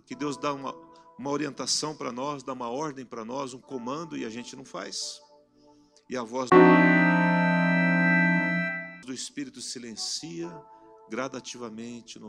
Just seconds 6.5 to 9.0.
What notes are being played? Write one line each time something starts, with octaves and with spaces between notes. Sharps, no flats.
F3 C4 D4 D#4 F#4 E5 G5 E6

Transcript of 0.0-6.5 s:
que Deus dá uma, uma orientação para nós, dá uma ordem para nós, um comando, e a gente não faz. E a voz